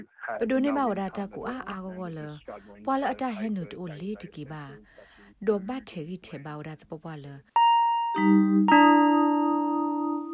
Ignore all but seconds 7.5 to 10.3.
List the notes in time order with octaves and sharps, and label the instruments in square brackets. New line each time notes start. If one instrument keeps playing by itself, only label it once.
[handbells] A#5
[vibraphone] G3 D#4 G4
[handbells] D4 A#5 [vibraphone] E4 D#6